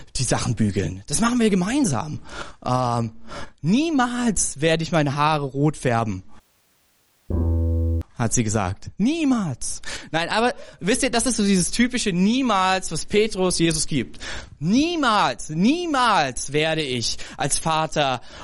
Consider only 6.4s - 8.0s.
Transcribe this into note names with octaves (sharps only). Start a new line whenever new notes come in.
E2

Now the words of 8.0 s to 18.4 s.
hat sie gesagt. Niemals. Nein, aber wisst ihr, das ist so dieses typische Niemals, was Petrus Jesus gibt. Niemals, niemals werde ich als Vater